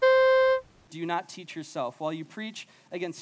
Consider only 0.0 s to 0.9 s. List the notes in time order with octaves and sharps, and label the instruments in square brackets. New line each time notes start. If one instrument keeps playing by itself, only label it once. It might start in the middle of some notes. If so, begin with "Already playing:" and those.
[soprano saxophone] C5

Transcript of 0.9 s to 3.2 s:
do you not teach yourself? While you preach against